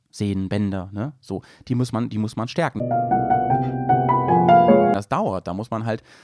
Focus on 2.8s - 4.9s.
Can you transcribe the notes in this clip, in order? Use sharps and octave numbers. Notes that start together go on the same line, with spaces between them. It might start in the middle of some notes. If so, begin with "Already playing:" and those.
Already playing: B2 D5 D#5
F5
C2 F#5
F#5
C3 G5
C3 F#5
B5
F3 G#5
F5
G#3 C#5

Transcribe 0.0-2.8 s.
Sehnen, Bänder, ne? So, die muss man, die muss man stärken.